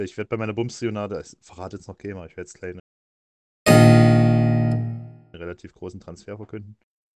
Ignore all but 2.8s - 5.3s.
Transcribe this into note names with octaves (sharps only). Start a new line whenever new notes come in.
A#1 D#3 D#5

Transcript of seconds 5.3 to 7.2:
relativ großen Transfer verkünden.